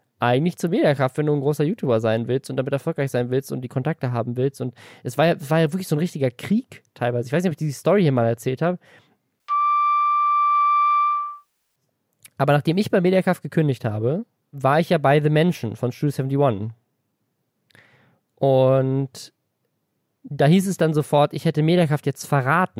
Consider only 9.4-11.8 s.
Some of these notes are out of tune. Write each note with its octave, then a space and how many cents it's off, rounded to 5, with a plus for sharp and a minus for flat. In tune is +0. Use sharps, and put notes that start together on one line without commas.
D6 +0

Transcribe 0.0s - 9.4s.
eigentlich zur Mediakraft, wenn du ein großer YouTuber sein willst und damit erfolgreich sein willst und die Kontakte haben willst. Und es war ja, es war ja wirklich so ein richtiger Krieg teilweise. Ich weiß nicht, ob ich diese Story hier mal erzählt habe.